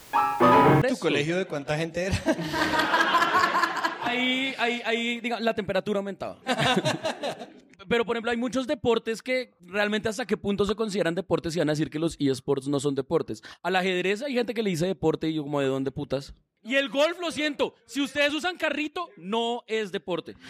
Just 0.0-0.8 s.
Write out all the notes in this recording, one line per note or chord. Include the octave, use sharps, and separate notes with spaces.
G#5 A#5 D6 E6
B2 F3 B4 D5 C#6 D#6
G#1 C#4 A4 G#5 B5
C#2 D#3 F#3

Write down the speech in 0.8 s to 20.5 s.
¿Tu colegio de cuánta gente era? Ahí, ahí, ahí, diga, la temperatura aumentaba. Pero, por ejemplo, hay muchos deportes que realmente hasta qué punto se consideran deportes y van a decir que los eSports no son deportes. Al ajedrez hay gente que le dice deporte y yo como, ¿de dónde putas? Y el golf, lo siento, si ustedes usan carrito, no es deporte.